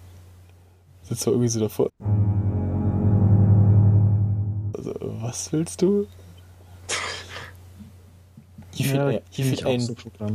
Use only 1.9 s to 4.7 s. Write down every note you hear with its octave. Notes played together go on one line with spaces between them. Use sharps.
F#1 G#2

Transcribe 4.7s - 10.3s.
Also, was willst du? Hier fehlt, ja, hier fehlt ein, so